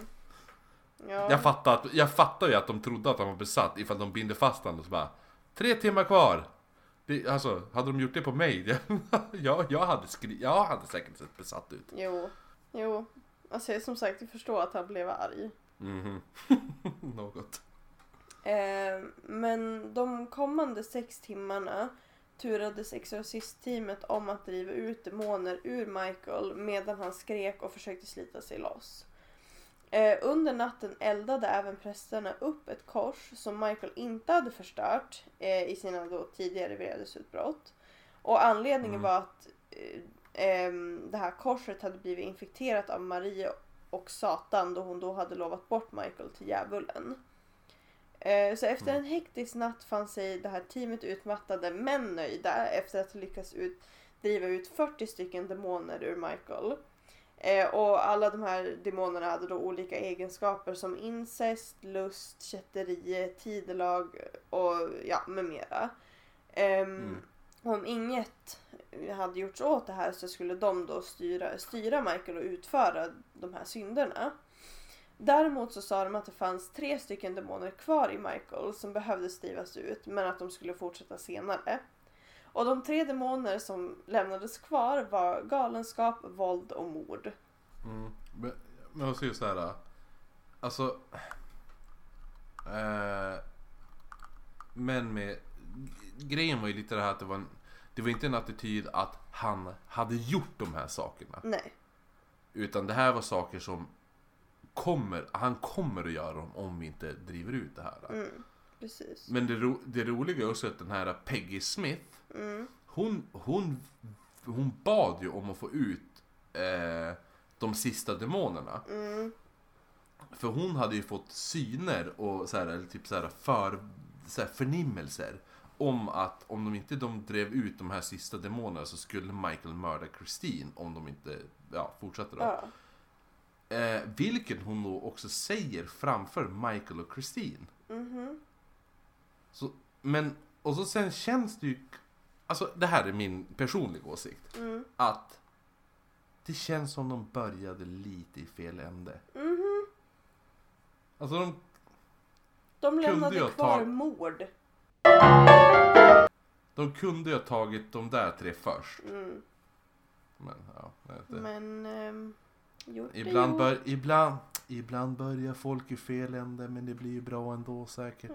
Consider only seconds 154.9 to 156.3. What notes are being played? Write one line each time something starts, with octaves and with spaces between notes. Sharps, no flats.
F4 D5 E5
C#2 G#3 C6
C#5 D5 A5
G4 F5
E4 G4 A4 A#4 F5
D#5